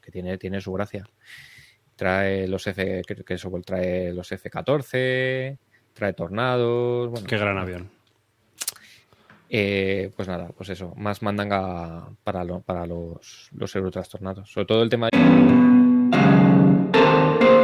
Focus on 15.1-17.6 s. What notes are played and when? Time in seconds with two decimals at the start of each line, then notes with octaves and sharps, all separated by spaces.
15.13 E2 G2 B3 C#4
15.49 B2
16.13 D#2 C#3 F#3 G#3 F5
16.94 D#2 C4 A4 A#4 A5
17.41 A#3 G#4 C5